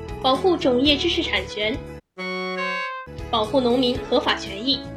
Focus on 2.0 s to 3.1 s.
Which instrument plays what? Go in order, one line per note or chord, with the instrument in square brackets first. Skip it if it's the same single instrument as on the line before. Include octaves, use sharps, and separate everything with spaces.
[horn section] F#3 [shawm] C#6
[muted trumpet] C5 [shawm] C#5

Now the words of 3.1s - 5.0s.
保护农民合法权益，